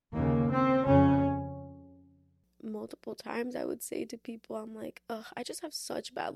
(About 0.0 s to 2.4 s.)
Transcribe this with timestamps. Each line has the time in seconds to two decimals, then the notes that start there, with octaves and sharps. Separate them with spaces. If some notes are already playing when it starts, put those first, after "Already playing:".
0.13 D#2 C#3 A#3
0.50 C4
0.86 F2 C#3 C#4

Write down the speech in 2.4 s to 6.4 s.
multiple times i would say to people i'm like ugh i just have such bad